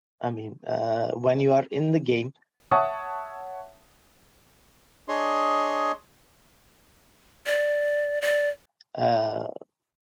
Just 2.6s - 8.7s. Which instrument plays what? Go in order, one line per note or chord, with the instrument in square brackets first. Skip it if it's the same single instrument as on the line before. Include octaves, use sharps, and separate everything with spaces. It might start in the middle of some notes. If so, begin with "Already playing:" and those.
[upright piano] C#5 E5 F#5 A5 C#6 D#6
[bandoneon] D4 G#4 C#5 D#5 C6
[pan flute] D5
D5